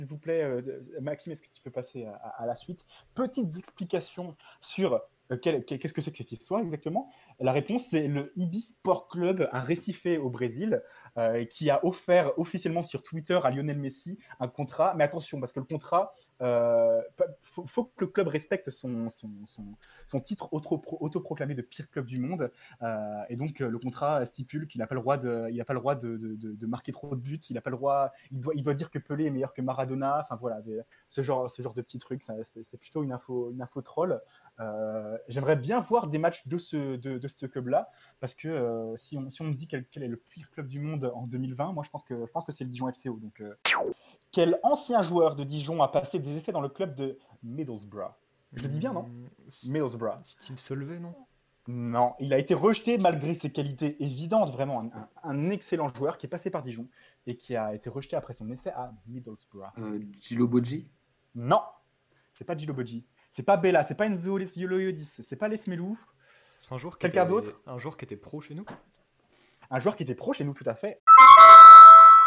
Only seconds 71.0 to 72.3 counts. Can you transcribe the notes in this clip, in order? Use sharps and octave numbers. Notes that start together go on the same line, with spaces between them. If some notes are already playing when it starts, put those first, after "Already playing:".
E6
C6
C#6
E5